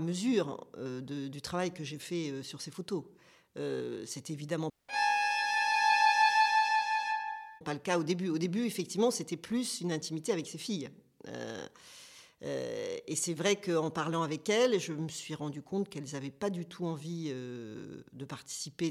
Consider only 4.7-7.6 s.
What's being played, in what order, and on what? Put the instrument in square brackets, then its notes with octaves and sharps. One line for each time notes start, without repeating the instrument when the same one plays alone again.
[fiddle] G#5 A5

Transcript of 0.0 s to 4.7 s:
à mesure du travail que j'ai fait sur ces photos. Euh, c'était évidemment